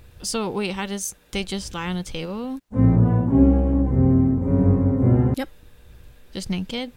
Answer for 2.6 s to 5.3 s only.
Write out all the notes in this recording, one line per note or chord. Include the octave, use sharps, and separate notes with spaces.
A#1 A2 C4
B3
C2 C3 C#4
F#1 F2 C3 C4
G1 F#2 C#3 C4
C#2 B2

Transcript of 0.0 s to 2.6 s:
So wait, how does they just lie on a table?